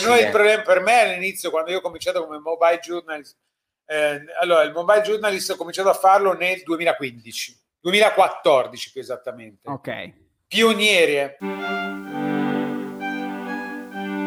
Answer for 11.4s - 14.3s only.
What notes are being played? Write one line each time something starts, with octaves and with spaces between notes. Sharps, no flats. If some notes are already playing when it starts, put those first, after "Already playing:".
Already playing: G3 D4
F5
D3 G3 B3 D4 G5
G3 B3 D4 G5
G#5
G3 D4 G5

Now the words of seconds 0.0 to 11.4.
Per, noi il problema, per me all'inizio, quando io ho cominciato come mobile journalist, eh, allora il mobile journalist ho cominciato a farlo nel 2015, 2014 più esattamente. Ok pioniere.